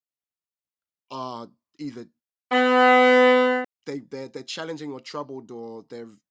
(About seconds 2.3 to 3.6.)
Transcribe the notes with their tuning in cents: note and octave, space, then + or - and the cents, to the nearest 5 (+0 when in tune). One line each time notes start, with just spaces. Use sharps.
B3 +35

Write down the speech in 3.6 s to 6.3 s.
they they're, they're challenging or troubled or they're